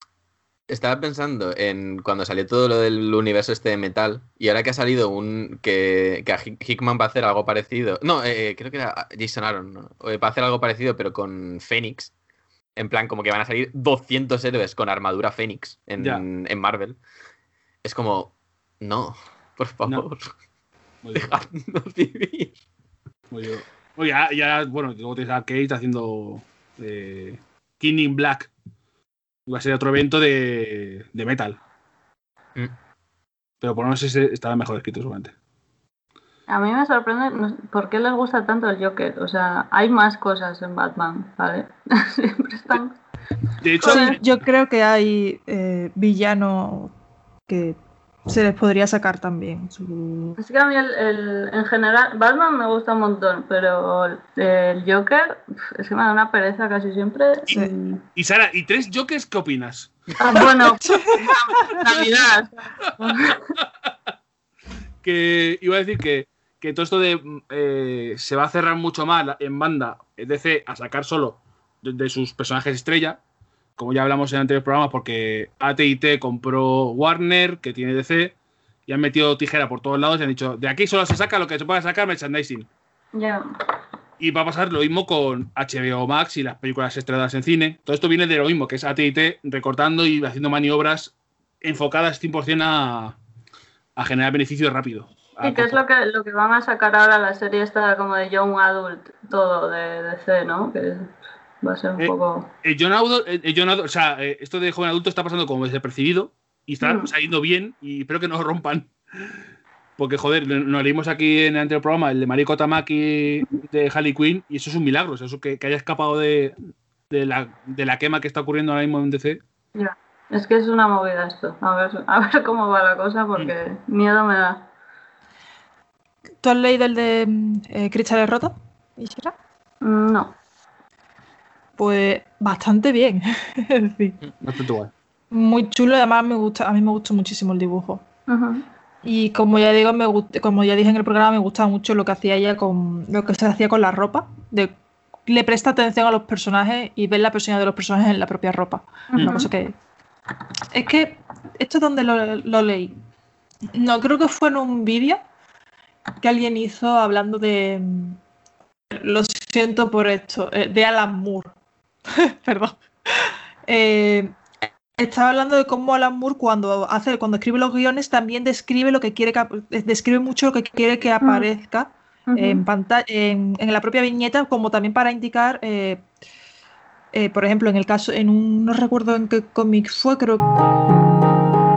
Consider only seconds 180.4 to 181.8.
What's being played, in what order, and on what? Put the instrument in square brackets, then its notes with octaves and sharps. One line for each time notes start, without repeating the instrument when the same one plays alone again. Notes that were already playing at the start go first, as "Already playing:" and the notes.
Already playing: [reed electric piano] C3 D#3 [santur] G#3
[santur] C4 D#4 A#4
[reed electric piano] D3 F3 [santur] G#3
[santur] C4 D#4 A#4
G#3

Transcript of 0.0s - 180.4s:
Estaba pensando en cuando salió todo lo del universo este de metal y ahora que ha salido un que, que a Hick- Hickman va a hacer algo parecido. No, eh, creo que era Jason Aaron. ¿no? Eh, Va a hacer algo parecido pero con Fénix. En plan, como que van a salir 200 héroes con armadura Fénix en, en Marvel. Es como, no, por favor, bien, dejadnos vivir. Muy bien. Oye, ya, ya, bueno, luego tienes a Kate haciendo eh, King in Black. Va a ser otro evento de, de metal. Mm. Pero por lo menos ese estaba mejor escrito, seguramente. A mí me sorprende por qué les gusta tanto el Joker. O sea, hay más cosas en Batman, ¿vale? Siempre están. De hecho. Yo creo que hay eh, villanos que se les podría sacar también. su- Es que a mí el, el- en general, Batman me gusta un montón, pero el, Joker es que me da una pereza casi siempre. Sí. y- y Sara, ¿y tres Jokers qué opinas? Ah, bueno, Navidad. Que iba a decir que, que todo esto de eh, se va a cerrar mucho más en banda es DC a sacar solo de, de sus personajes estrella, como ya hablamos en anteriores programas, porque AT&T compró Warner, que tiene DC, y han metido tijera por todos lados y han dicho, de aquí solo se saca lo que se pueda sacar merchandising. Ya. Y va a pasar lo mismo con HBO Max y las películas estrenadas en cine. Todo esto viene de lo mismo, que es AT&T recortando y haciendo maniobras enfocadas 100% a, a generar beneficio rápido. Y que es lo que, lo que van a sacar ahora la serie esta como de Young Adult, todo de DC, ¿no? Que va a ser un Eh, poco... John Adult, John Adult- o sea, eh, esto de joven adulto está pasando como desapercibido y está Mm. saliendo bien y espero que no lo rompan. Porque, joder, nos leímos aquí en el anterior programa el de Mariko Tamaki de Harley Quinn y eso es un milagro. o sea, eso que, que haya escapado de, de la, de la quema que está ocurriendo ahora mismo en DC. Ya. Es que es una movida esto. A ver, a ver cómo va la cosa porque Mm. miedo me da. ¿Tú has leído el de mm, eh, Cristales Rotos? Mm, No. Pues bastante bien. es decir, Bastante guay. muy chulo y además me gusta, a mí me gustó muchísimo el dibujo. Y como ya digo, me gust- como ya dije en el programa, me gustaba mucho lo que hacía ella con lo que se hacía con la ropa. De, le presta atención a los personajes y ver la personalidad de los personajes en la propia ropa. Una cosa que. Es que. Esto es donde lo, lo leí. No, creo que fue en un vídeo que alguien hizo hablando de. Lo siento por esto. eh, De Alan Moore. Perdón. Eh, estaba hablando de cómo Alan Moore cuando hace, cuando escribe los guiones también describe lo que quiere que describe mucho lo que quiere que aparezca Ujú. en, pantalla, en, en la propia viñeta, como también para indicar, eh, eh, por ejemplo, en el caso, en un, no recuerdo en qué cómic fue, creo